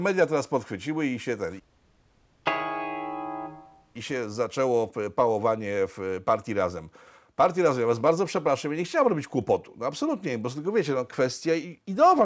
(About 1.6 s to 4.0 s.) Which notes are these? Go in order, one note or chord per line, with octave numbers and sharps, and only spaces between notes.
D#3 E4 G#4 C#5